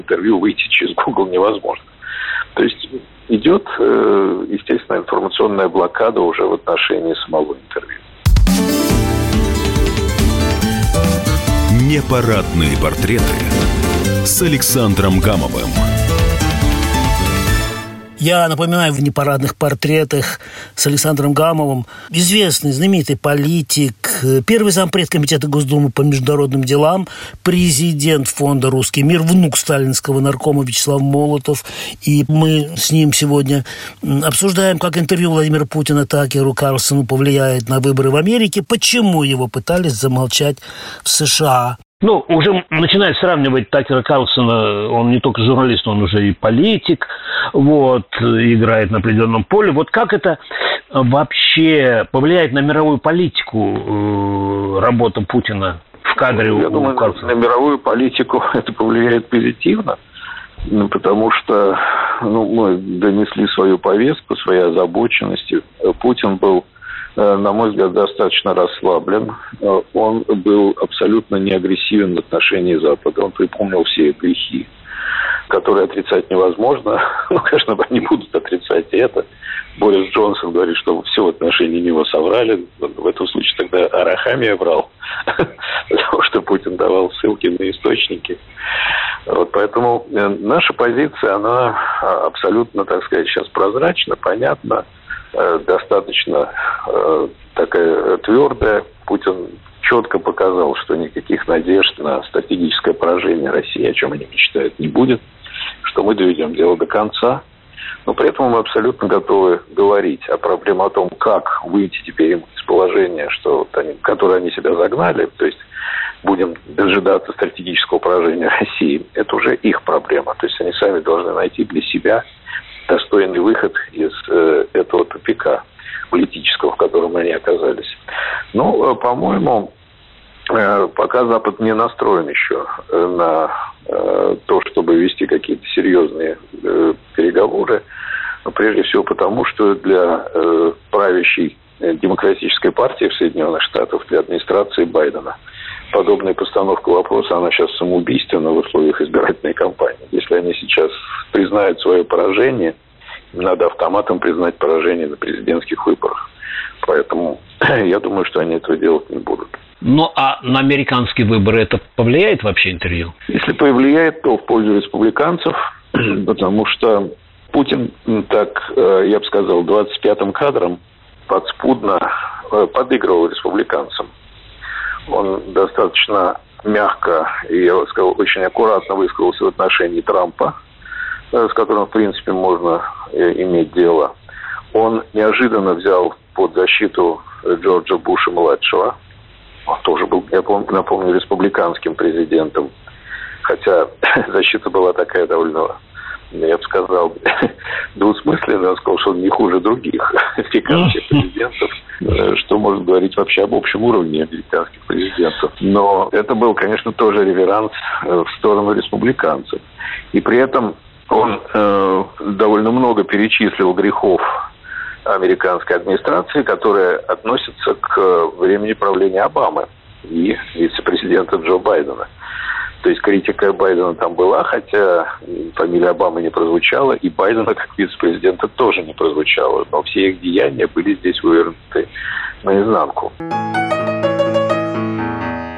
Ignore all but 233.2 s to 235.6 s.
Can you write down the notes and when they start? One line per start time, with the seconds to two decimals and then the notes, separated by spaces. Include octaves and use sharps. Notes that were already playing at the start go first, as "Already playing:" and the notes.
Already playing: E3
233.31 A2 G#5
233.54 E3 F#5
233.71 D#5
233.79 A2
233.87 D#5
234.03 E3 C#5
234.19 C#5
234.26 A2
234.34 C#5
234.50 E3 D#5
234.74 A2
234.98 E2
235.21 E2